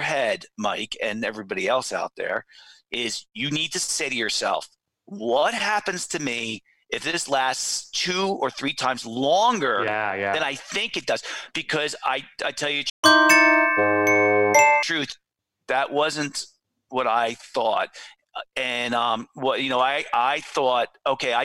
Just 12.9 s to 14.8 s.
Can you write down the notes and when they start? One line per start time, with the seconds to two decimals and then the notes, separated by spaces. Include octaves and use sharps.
13.04 D#4 E4 C6 D6 G6
13.29 A6 C#7 E7
13.77 G#2
14.07 C#7
14.55 D5 A5 C7 E7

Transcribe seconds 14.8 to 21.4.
truth, that wasn't what I thought. Uh, And um, what you know, I I thought, okay, I